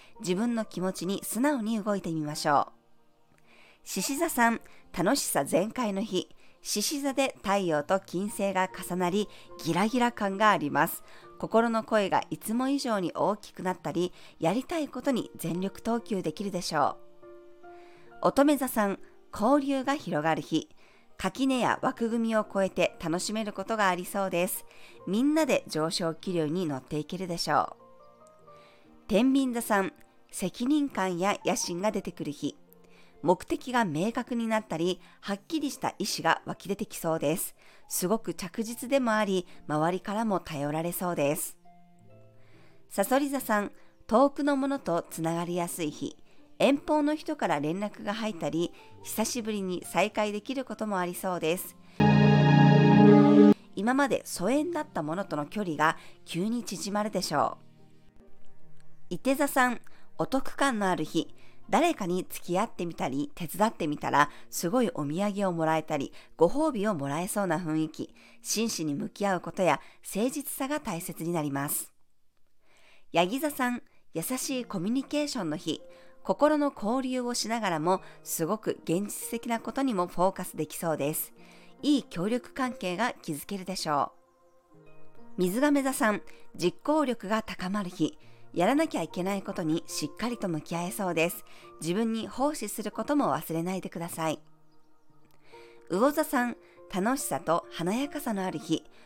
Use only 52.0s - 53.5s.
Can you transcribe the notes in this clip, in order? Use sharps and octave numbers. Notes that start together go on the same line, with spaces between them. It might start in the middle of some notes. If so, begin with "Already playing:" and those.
Already playing: F2 D3 G#3 G#5 A#5
D3 G#3 D4 G#4